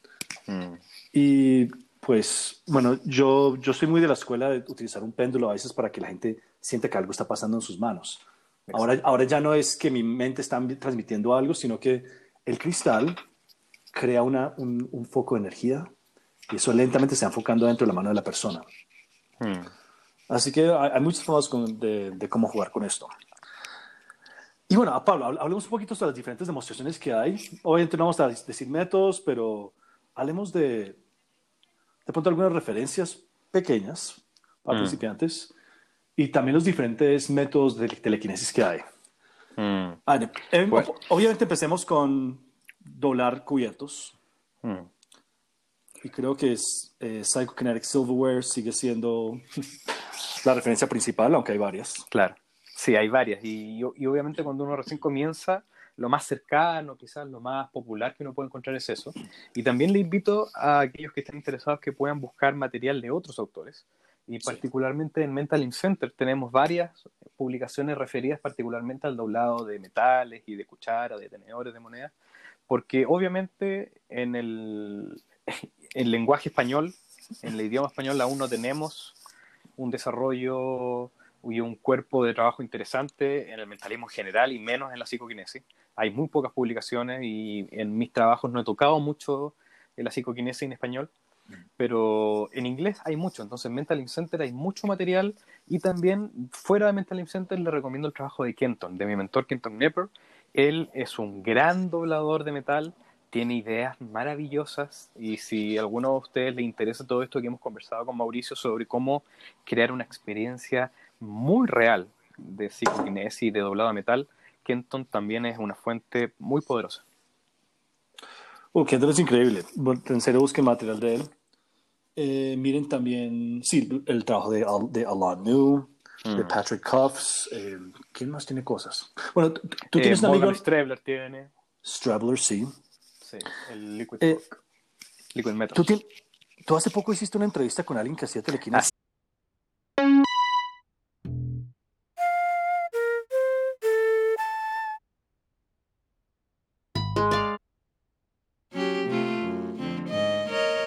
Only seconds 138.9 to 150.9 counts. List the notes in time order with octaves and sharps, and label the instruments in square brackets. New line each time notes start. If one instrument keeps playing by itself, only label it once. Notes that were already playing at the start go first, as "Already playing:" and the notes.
[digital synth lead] C#4
B5
[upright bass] E1
[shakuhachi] F5
A#4
C5
A4
A5
[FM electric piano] G#1 [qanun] B5
[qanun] G#3
D5 F5
[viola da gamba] F#3 C#4 G4
C3 A3 F4
F#2
F2 D3 C4
G#2 D#5
A#4 C#5 D#5